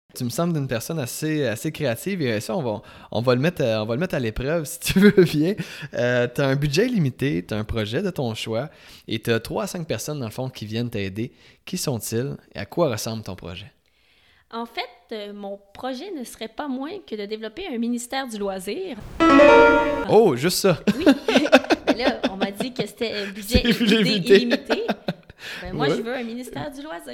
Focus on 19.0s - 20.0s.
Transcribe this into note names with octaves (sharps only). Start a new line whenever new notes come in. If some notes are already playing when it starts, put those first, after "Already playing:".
E4
C#4
D4
A#4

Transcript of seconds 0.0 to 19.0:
Tu me sembles d'une personne assez, assez créative et ça, on va, on va, le, mettre, on va le mettre à l'épreuve si tu veux bien. Euh, tu as un budget limité, tu as un projet de ton choix et tu as 3 à 5 personnes, dans le fond, qui viennent t'aider. Qui sont-ils et à quoi ressemble ton projet? En fait, euh, mon projet ne serait pas moins que de développer un ministère du loisir.